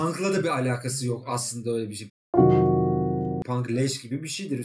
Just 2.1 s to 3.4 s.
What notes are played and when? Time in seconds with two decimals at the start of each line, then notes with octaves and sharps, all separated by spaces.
2.34 F4
2.37 F2 C3 D#3 F#3 F#4